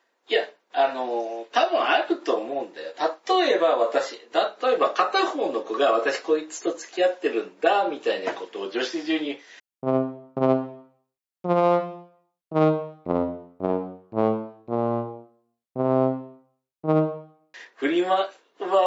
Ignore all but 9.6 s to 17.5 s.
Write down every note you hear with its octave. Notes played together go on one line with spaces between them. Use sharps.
C3
C3
F3
D#3
F2
F#2
A2
A#2
C3
D#3